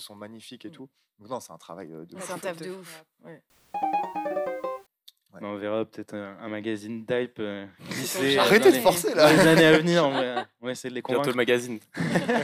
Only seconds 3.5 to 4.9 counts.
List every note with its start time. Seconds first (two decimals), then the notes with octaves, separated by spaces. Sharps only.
3.74 G#5
3.82 D#4 G5
3.93 G#5
3.98 F#4
4.03 A#5
4.15 D#4 G#5
4.25 D5
4.30 F#4
4.36 D5
4.46 D#4 C5
4.63 G4 C5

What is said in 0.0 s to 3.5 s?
sont magnifiques et mm. tout. Donc, non, c'est un travail de. C'est un taf de ouf.